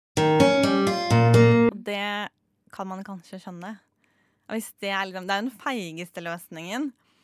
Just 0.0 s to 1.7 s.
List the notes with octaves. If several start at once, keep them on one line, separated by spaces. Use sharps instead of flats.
D#3
C#4
G3
F4
A#2
A#3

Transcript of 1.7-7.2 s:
Og det kan man kanskje skjønne. Det, er liksom, det er den feigeste løsningen.